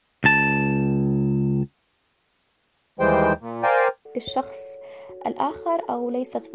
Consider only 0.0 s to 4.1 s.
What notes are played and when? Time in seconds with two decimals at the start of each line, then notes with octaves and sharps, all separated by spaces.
0.24 C#2 A5
2.99 D#2 E3 G3 G#3 C5 G5
3.41 A#2
3.63 A#4 C5 D5 F5 G5 G#5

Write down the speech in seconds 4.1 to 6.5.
بالشخص الآخر أو ليست